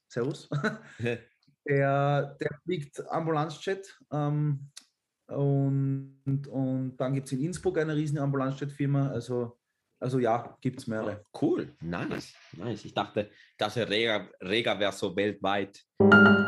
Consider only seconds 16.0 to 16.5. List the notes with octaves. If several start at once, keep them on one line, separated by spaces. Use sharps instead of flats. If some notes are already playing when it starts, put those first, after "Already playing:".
Already playing: G#2 G3
F6
F6